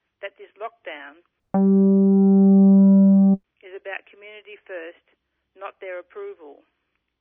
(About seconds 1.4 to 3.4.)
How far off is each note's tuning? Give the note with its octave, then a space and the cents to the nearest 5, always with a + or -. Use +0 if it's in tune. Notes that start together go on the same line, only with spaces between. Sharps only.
G3 -10